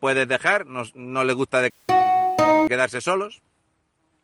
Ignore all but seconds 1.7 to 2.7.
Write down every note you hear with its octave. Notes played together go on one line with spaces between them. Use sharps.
F#4
D#4